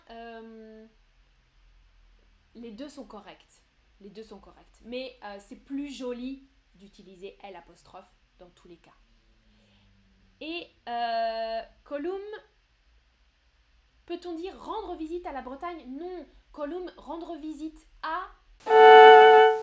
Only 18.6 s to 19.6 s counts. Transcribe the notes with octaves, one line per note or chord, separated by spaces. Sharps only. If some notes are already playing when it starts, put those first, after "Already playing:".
A4 F#5